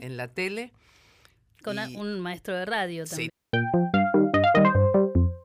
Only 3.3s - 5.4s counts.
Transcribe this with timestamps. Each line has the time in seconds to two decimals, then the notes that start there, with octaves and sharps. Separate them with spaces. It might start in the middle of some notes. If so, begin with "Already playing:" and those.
3.53 A#2 G5
3.74 F3
3.94 G2 F5
4.14 D#3 G3
4.34 G2 D#5
4.44 F5
4.54 D#3 G3 D#5
4.65 C5
4.75 G2
4.94 G3
5.15 F2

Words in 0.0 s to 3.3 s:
En la tele. Con y- un maestro de radio también.